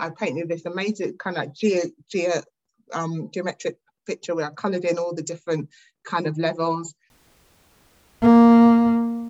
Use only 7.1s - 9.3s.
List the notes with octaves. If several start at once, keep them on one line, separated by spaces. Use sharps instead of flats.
A#3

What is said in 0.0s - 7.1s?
I painted this amazing kind of ge- ge- um, geometric picture where I coloured in all the different kind of levels.